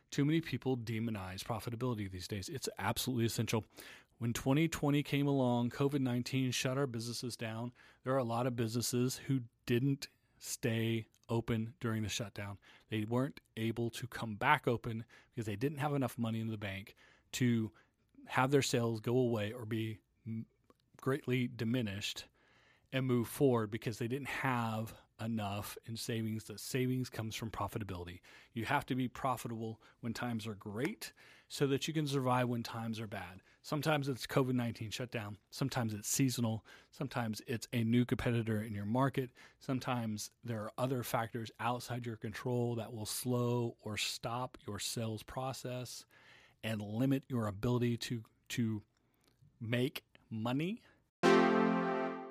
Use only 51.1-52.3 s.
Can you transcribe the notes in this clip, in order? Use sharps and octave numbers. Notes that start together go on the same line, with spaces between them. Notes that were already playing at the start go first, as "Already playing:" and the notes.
F3 A3 C4 G4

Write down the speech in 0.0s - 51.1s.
Too many people demonize profitability these days. It's absolutely essential. When 2020 came along, COVID 19 shut our businesses down. There are a lot of businesses who didn't stay open during the shutdown. They weren't able to come back open because they didn't have enough money in the bank to have their sales go away or be greatly diminished and move forward because they didn't have enough in savings. The savings comes from profitability. You have to be profitable when times are great so that you can survive when times are bad. Sometimes it's COVID 19 shutdown, sometimes it's seasonal, sometimes it's a new competitor in your market, sometimes there are other factors outside your control that will slow or stop your sales process and limit your ability to, to make money